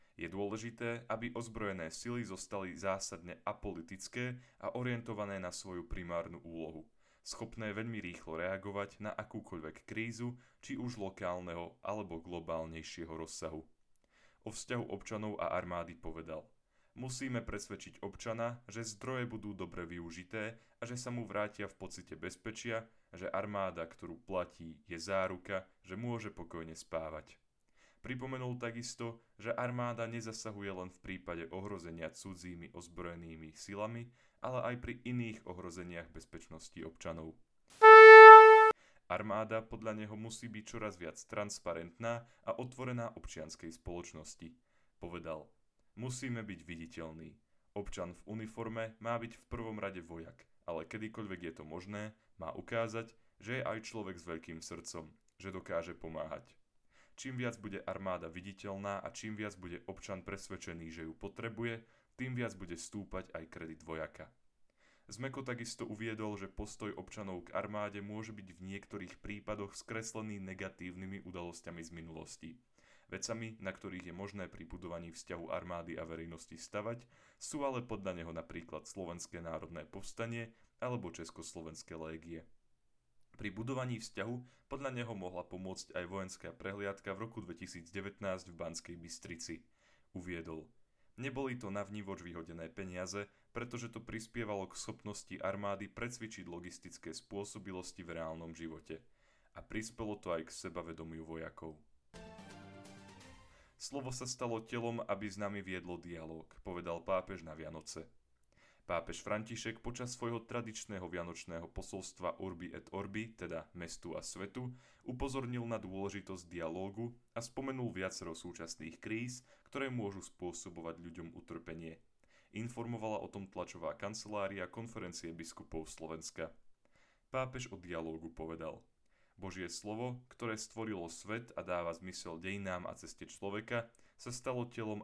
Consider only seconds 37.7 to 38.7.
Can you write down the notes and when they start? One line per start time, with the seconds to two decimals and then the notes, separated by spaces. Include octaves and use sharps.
37.84 A4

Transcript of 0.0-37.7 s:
Je dôležité, aby ozbrojené sily zostali zásadne apolitické a orientované na svoju primárnu úlohu, schopné veľmi rýchlo reagovať na akúkoľvek krízu, či už lokálneho alebo globálnejšieho rozsahu o vzťahu občanov a armády povedal. Musíme presvedčiť občana, že zdroje budú dobre využité a že sa mu vrátia v pocite bezpečia, že armáda, ktorú platí, je záruka, že môže pokojne spávať. Pripomenul takisto, že armáda nezasahuje len v prípade ohrozenia cudzími ozbrojenými silami, ale aj pri iných ohrozeniach bezpečnosti občanov.